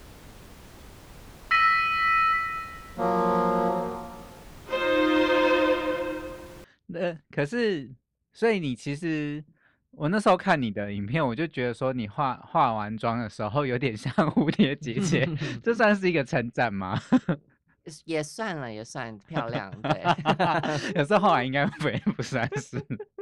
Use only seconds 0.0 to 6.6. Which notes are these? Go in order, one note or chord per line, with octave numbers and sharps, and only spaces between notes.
E6 A#6 B6 D#7
F3 F#3 A#3
D#4 F4 C5